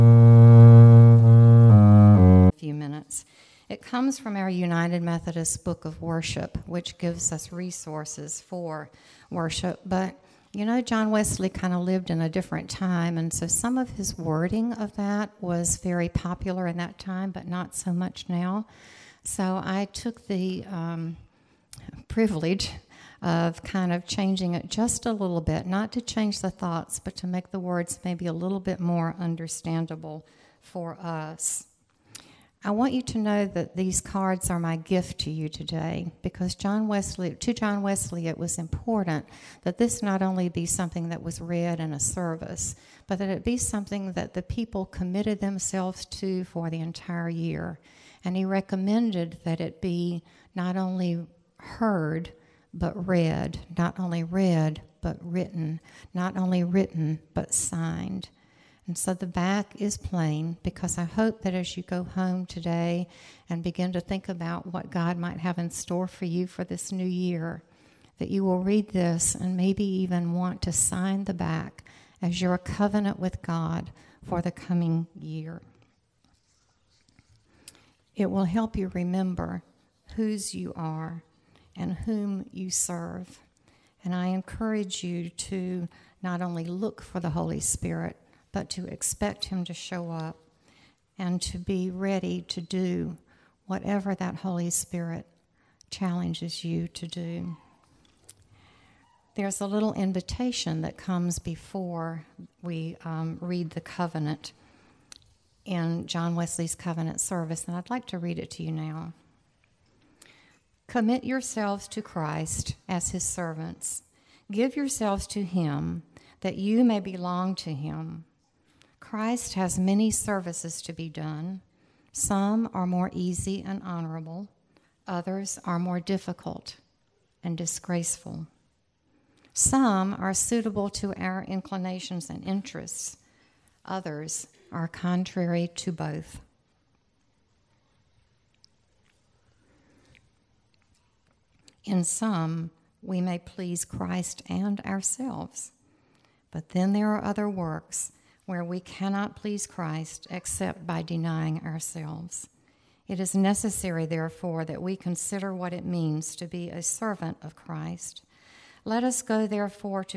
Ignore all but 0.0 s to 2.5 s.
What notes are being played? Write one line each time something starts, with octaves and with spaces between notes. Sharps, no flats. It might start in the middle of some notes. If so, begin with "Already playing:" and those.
Already playing: A#2
A#2
G#2
F#2